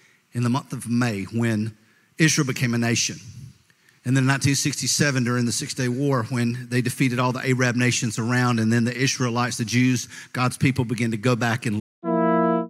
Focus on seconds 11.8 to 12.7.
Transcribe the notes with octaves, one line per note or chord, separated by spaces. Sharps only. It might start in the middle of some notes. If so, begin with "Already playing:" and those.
F3 A#3 E4